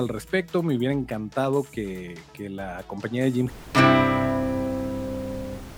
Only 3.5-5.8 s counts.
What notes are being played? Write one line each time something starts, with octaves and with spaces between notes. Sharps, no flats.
G2 C3 G3 C4 E4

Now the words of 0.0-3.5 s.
al respecto. Me hubiera encantado que, que la compañía de Jim